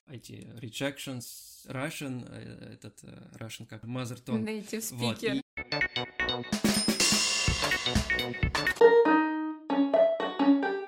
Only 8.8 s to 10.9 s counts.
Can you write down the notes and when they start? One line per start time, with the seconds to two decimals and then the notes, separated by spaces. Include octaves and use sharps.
8.81 A#4
9.05 D#4
9.70 C#4
9.94 E5
10.20 F#4
10.39 C#4
10.63 G4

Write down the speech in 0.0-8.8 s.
Эти rejections, Russian, э, этот э, Russian как mother tongue. Native speaker. Вот.